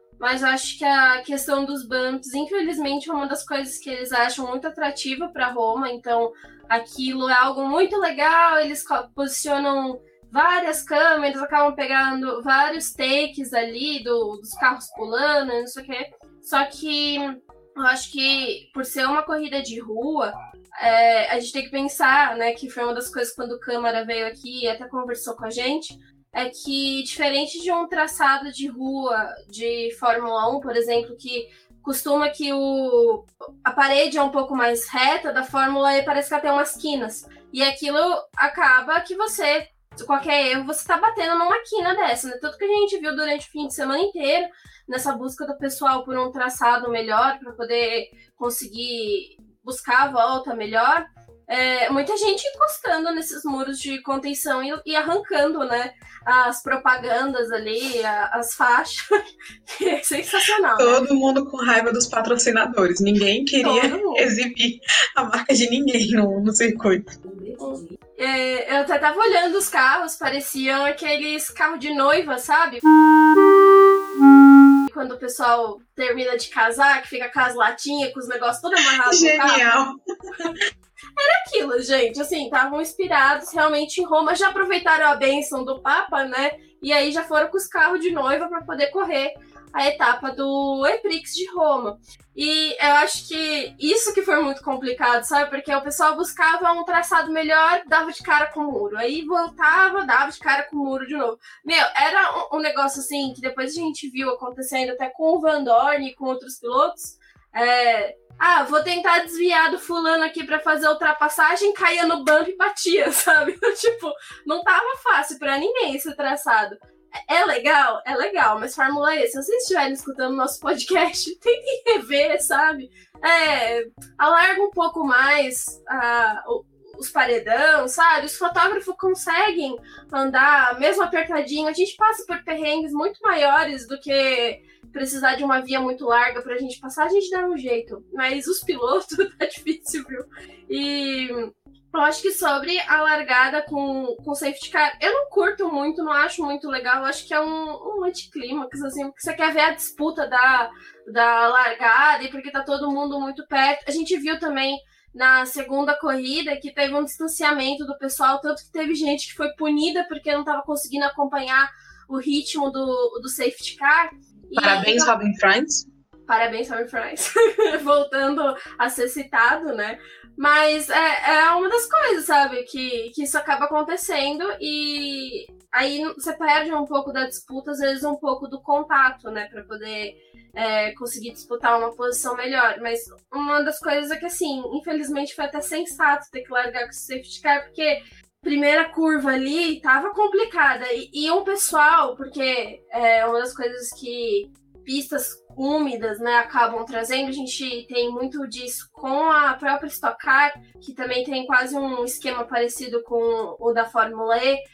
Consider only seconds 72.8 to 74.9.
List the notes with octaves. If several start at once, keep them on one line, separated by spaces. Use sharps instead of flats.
D#4
G4
C#4